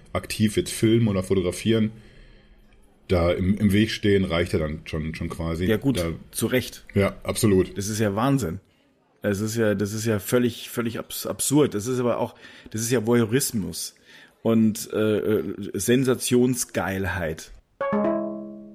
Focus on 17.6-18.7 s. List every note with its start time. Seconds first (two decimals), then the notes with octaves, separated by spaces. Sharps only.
17.81 C#5
17.93 G#3
18.04 E4